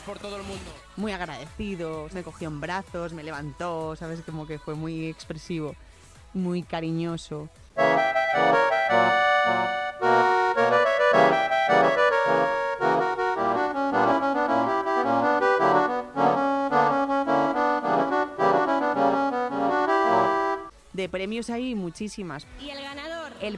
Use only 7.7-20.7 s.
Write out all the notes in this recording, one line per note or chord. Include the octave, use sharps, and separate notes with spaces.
C#3 E3 A#3 C#5 E5
E5 G5
E5 G5
G5
C#3 E3 A#3 D5 F#5
A#4 C#5
E5 G5
A#2 F#3 A#3 D5 F#5
A#2 F#3 A#3
B2 A#3 F#4 A#4
B2 A#3 A#4 C#5
B4 D5
C#5 E5
B4 D5
C#3 E3 G3 A#3 C#5 E5
E5 G5
E5 G5
C#3 E3 G3 A#3 D5 F#5
C#5 E5
B4 D5
A#4 C#5
C#3 E3 A#3
C#3 E3 A#3 F#4 A#4
F#4 A#4
F#4 A#4
A#2 G3 A#3 E4 G4
D4 F#4
C#4
A#2 G3 A#3 B3 D4
C#4 E4
C#4
B3 D4
A#2 A#3 C#4 E4
E4 G4
E4 G4
B3
A#2 A#3 C#4
B3 D4
G4 B4
D3 F#3 A#3 E4 G4
D4 F#4
B3
D3 F#3 A#3 C#4
B3
C#4
D3 A#3 B3 D4
C#4
C#4
D3 A#3 C#4 E4
B3 D4
C#3 E3 G3 A#3 B3 D4
C#4 E4
D4 F#4
C#3 E3 G3 A#3 E4 G4
D4 F#4
C#4 E4
B3 D4
C#3 G3 A#3 C#4
C#4
B3
C#3 G3 A#3 C#4
D4 F#4
E4 G4
A#2 F#3 A#3